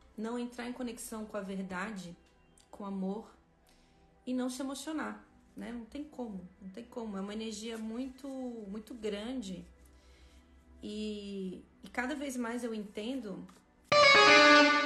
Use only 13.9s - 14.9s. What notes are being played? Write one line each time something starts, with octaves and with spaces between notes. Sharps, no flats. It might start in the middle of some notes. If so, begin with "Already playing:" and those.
D5
C#5
G#4
D4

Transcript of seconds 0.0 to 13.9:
não entrar em conexão com a verdade, com amor e não se emocionar né? Não tem como, não tem como. É uma energia muito, muito grande. E, e cada vez mais eu entendo